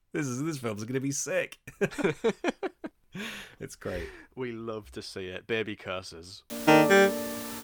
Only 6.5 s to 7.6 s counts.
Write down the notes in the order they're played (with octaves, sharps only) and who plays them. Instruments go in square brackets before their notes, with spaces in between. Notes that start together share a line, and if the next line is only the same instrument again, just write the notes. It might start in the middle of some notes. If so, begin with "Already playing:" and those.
Already playing: [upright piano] A#3 D4
[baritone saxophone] D#3 [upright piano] A#3 D4 A4 D5
[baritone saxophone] G3